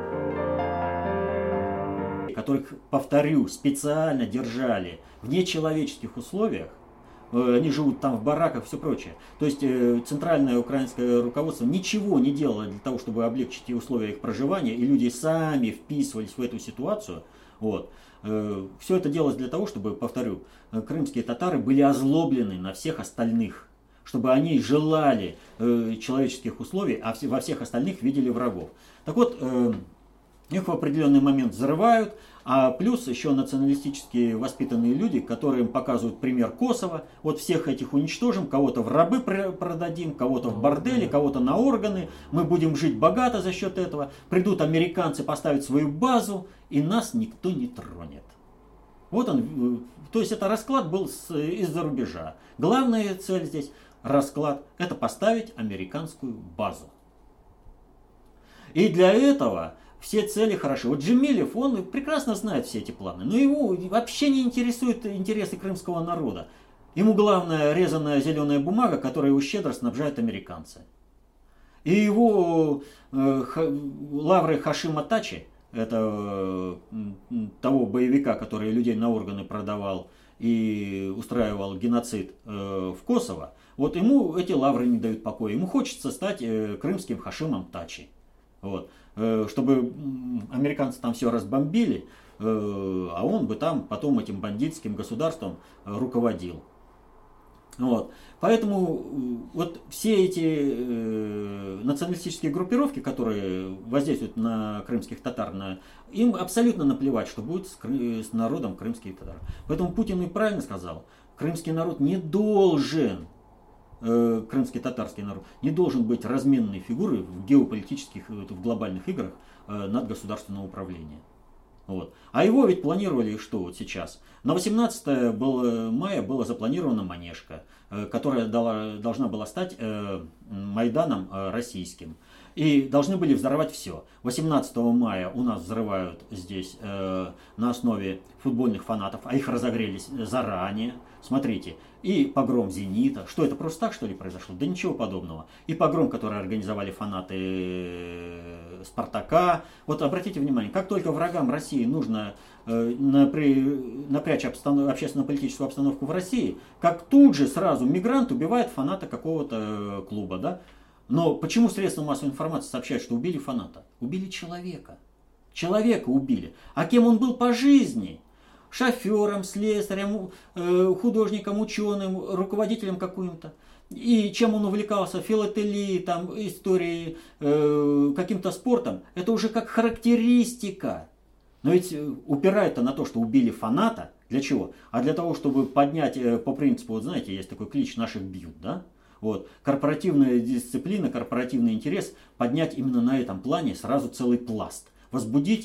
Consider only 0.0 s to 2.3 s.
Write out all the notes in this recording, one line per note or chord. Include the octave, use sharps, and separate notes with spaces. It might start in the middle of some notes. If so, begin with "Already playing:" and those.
Already playing: F2 A#3 G4 A#4
D3 C5
C5
F2 D5
F2 F5
F2 F5
G3 D5
G3 C5
G2 F5
D3 D5
G2 A#4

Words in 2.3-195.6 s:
которых, повторю, специально держали в нечеловеческих условиях, Э, они живут там в бараках все прочее. То есть э, центральное украинское руководство ничего не делало для того, чтобы облегчить условия их проживания, и люди сами вписывались в эту ситуацию. Вот. Э, все это делалось для того, чтобы, повторю, крымские татары были озлоблены на всех остальных, чтобы они желали человеческих условий, а во всех остальных видели врагов. Так вот, их в определенный момент взрывают, а плюс еще националистические воспитанные люди, которые им показывают пример Косово. Вот всех этих уничтожим, кого-то в рабы продадим, кого-то в бордели, кого-то на органы. Мы будем жить богато за счет этого. Придут американцы поставить свою базу, и нас никто не тронет. Вот он, э, то есть это расклад был из-за рубежа. Главная цель здесь расклад– это поставить американскую базу. И для этого все цели хороши. Вот Джемилев, он прекрасно знает все эти планы, но его вообще не интересуют интересы крымского народа. Ему главное резаная зеленая бумага, которой его щедро снабжают американцы. И его э, лавры Хашима Тачи, это э, того боевика, который людей на органы продавал и устраивал геноцид э, в Косово, вот ему эти лавры не дают покоя. Ему хочется стать э, крымским Хашимом Тачи. Вот. Э, чтобы американцы там все разбомбили, э, а он бы там потом этим бандитским государством э, руководил. Вот. Поэтому вот все эти э, националистические группировки, которые воздействуют на крымских татар, на, им абсолютно наплевать, что будет с, с народом крымских татар. Поэтому Путин и правильно сказал, крымский народ не должен Э, крымский татарский народ, не должен быть разменной фигурой в геополитических, в глобальных играх э, над государственного управления. Вот. А его ведь планировали что вот сейчас? На 18 было, мая была запланирована манежка, э, которая дала, должна была стать Майданом российским. И должны были взорвать все. 18 мая у нас взрывают здесь э, на основе футбольных фанатов, а их разогрелись заранее. Смотрите, и погром «Зенита». Что это, просто так, что ли, произошло? Да ничего подобного. И погром, который организовали фанаты э, «Спартака». Вот обратите внимание, как только врагам России нужно э, напря... напрячь обстанов... общественно-политическую обстановку в России, как тут же сразу мигрант убивает фаната какого-то э, клуба, да? Но почему средства массовой информации сообщают, что убили фаната? Убили человека. Человека убили. А кем он был по жизни? Шофером, слесарем, э, художником, ученым, руководителем каким-то. И чем он увлекался, филателией, там, историей, э, каким-то спортом, это уже как характеристика. Но ведь э, упирает-то на то, что убили фаната. Для чего? А для того, чтобы поднять по принципу, вот знаете, есть такой клич «наших бьют», да? Вот. Корпоративная дисциплина, корпоративный интерес поднять именно на этом плане сразу целый пласт. Возбудить